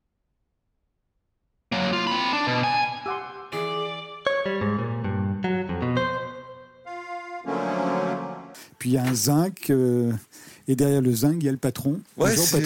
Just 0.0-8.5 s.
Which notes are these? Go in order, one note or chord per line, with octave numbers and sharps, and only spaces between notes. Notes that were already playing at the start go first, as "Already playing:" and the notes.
F#3 A#3
F4
C4 B5
D4
B2
G#5
G4 F#5 C6 D6 E6
E3 G#4 D5
C#5
G3
G#2
A#2
G2
F#3
F2
B2
C5
F4 F5
D3 F3 F#3 A3 A#3 C#4